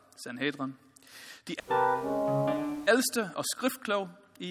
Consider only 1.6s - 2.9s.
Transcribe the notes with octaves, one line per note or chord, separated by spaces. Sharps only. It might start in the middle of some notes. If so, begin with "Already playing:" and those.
C3 G4 A#4 B4 A5
G#3 C#4
C#3
D4 D5 F#5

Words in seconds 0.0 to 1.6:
Sanhedron, de